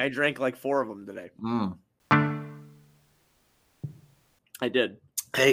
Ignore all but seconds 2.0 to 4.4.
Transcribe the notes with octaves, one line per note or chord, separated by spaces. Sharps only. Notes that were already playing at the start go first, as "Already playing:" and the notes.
D3 A3 D4